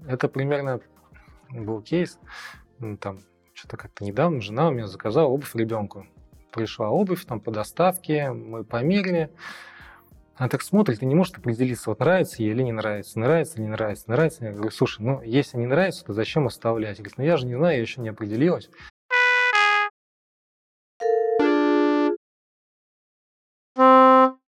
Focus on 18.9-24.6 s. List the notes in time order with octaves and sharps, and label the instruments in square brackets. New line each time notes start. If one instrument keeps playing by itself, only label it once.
[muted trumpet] B4
G#4
[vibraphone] A4 A#4 F5
[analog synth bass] D4 [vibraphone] F4 G#4
[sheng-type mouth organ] C4